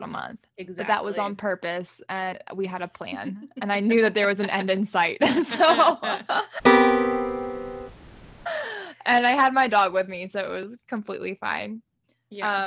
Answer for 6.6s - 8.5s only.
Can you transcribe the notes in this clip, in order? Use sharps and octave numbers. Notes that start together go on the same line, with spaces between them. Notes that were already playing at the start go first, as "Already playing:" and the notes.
B3 C4 G4 A#4